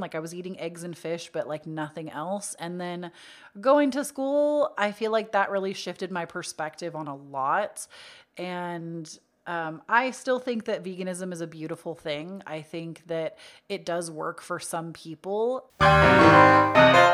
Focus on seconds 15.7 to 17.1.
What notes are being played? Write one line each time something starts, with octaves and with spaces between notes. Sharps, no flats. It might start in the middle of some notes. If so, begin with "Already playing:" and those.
D#2 G3 G5 C6 D6 F#6 G#6
G#2 C3 F#3
G#2 D#3 E3 C#6
C4 B4 C6
E2 C3 D#5 A5 D#6 F#6
F4 C5 D#5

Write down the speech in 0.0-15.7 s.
Like I was eating eggs and fish, but like nothing else. And then going to school, I feel like that really shifted my perspective on a lot. And um, I still think that veganism is a beautiful thing. I think that it does work for some people.